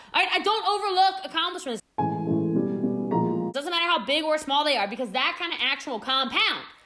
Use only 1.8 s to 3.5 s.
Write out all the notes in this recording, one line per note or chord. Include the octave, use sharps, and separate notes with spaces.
A2 E3 G#3 G#5
A2 E3 G#3
B2 G3
B2 G3
A#2 F3 G#3 A#5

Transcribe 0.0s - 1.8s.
All right, I don't overlook accomplishments.